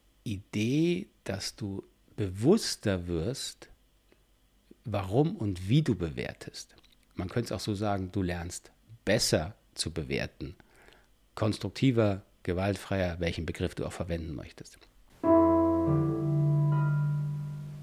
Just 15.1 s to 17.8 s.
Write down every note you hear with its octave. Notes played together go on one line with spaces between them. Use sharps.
F2 E4
D3 G3
D#5 B5 F6